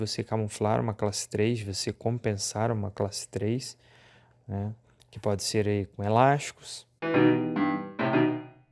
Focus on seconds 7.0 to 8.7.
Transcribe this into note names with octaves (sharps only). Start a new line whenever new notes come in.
E3
B2 D#3 E3 B3 D#4 G4
G2
A2 C3
B2 D#3